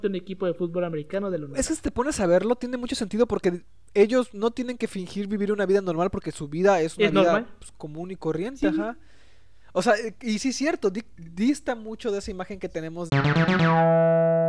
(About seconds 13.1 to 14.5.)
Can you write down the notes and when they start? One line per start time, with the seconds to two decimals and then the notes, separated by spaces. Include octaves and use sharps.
13.12 C#3
13.24 D3
13.36 E3
13.48 F#3
13.59 E3